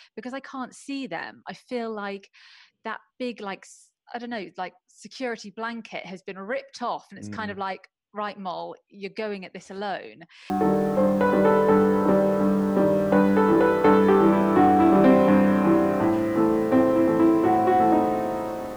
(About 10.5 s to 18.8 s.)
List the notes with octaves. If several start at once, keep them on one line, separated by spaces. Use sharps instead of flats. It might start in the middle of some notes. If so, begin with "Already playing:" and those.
Already playing: G2 F#4
D#3 G3 A4
G2 C5
B4
D#3 G3
A4
G2 A4
D#3 G3
G2
D#3 G3
G2 B4
A4
E3 G3
B4
G2 A4
G4
E3 G3
E4
G2 F#4
E4
E3 G3
C4
G2
E3 G3
A2
E3 A3
A2 C4
E4
E3 A3
E4
A2 F#4
F#4
E3 A3
D#4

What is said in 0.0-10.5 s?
because i can't see them i feel like that big like I don't know, like security blanket has been ripped off, and it's kind of like, right, Mol, you're going at this alone,